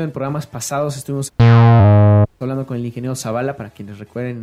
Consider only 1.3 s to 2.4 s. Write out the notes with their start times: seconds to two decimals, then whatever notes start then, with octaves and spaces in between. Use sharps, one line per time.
1.40 A#2
1.80 G2
1.84 G#2